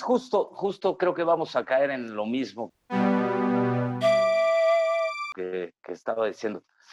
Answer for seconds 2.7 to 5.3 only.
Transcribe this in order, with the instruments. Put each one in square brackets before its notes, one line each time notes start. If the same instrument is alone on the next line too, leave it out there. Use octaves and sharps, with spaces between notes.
[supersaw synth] B2 G3 B3
[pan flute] E5 [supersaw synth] D6 D7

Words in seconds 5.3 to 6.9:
que, estaba diciendo,